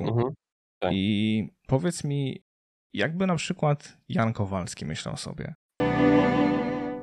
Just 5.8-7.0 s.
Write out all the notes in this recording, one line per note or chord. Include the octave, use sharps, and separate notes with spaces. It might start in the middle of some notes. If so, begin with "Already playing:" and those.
Already playing: D2 C3 E3 G3 B3 D4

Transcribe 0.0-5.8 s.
Mhm. Tak. I powiedz mi, jakby na przykład Jan Kowalski myślał sobie,